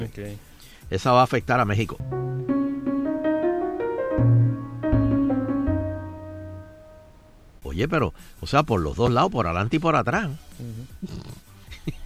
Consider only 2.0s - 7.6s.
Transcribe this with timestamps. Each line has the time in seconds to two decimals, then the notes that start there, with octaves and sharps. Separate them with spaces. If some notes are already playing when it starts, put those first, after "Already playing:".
Already playing: C3
2.11 F#4
2.49 C#4
2.86 C#4
3.05 D#4
3.24 D#4
3.43 F4
3.61 F#4
3.80 A#4
3.98 C5
4.11 D#4
4.18 A#2 C#4
4.83 D#4
4.92 A2 C#4
5.11 C#4
5.30 C4
5.48 C#4
5.67 F#2 D#4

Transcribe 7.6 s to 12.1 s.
Oye, pero, o sea, por los dos lados, por adelante y por atrás.